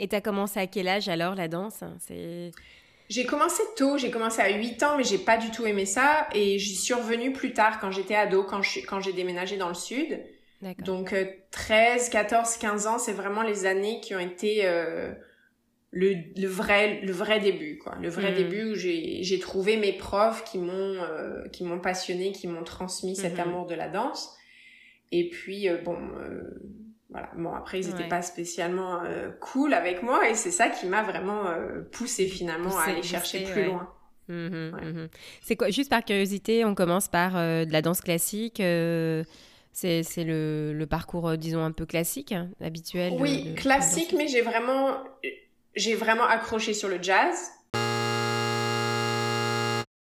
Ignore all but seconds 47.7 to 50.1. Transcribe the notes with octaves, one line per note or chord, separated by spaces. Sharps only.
A#2 G#4 F6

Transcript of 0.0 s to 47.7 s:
Et t'as commencé à quel âge alors la danse? C'est j'ai commencé tôt, j'ai commencé à 8 ans, mais j'ai pas du tout aimé ça. Et j'y suis revenue plus tard, quand j'étais ado, quand quand j'ai déménagé dans le sud. Donc 13, 14, 15 ans, c'est vraiment les années qui ont été euh, le, le vrai le vrai début quoi. Le vrai hmm. début où j'ai j'ai trouvé mes profs qui m'ont euh, qui m'ont passionné qui m'ont transmis cet hmm. amour de la danse. Et puis euh, bon euh, voilà. Bon après ils étaient pas spécialement cool avec moi et c'est ça qui m'a vraiment poussé finalement à aller chercher plus loin. Mmh, c'est quoi juste par curiosité on commence par de la danse classique c'est, c'est le, le parcours, disons, un peu classique, hein, habituel. Oui, classique, mais j'ai vraiment j'ai vraiment accroché sur le jazz.